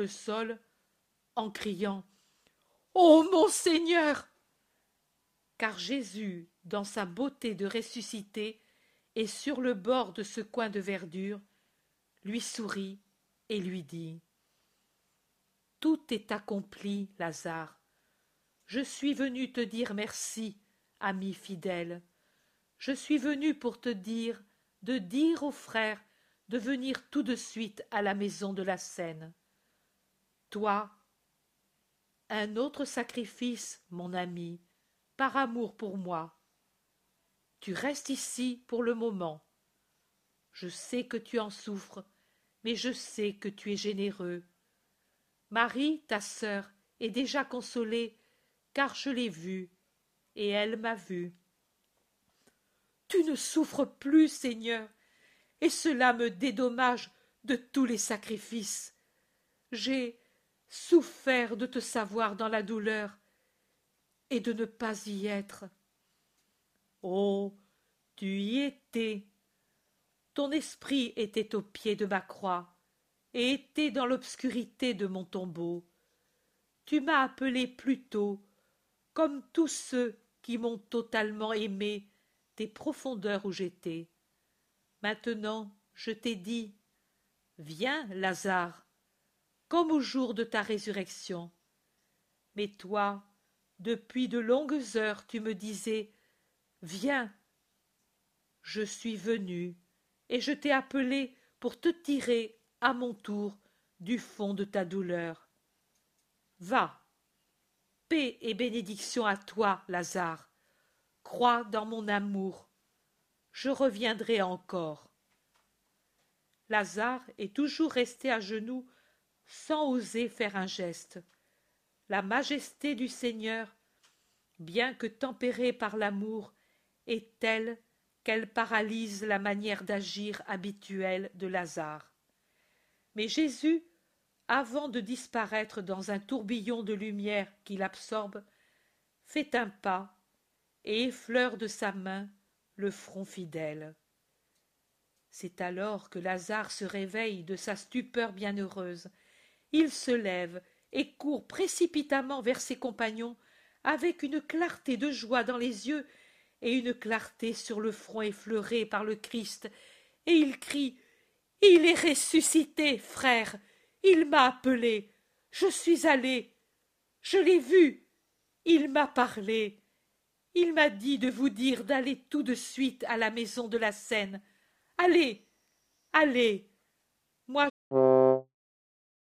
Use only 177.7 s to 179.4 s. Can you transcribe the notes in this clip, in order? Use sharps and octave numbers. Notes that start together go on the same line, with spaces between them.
C3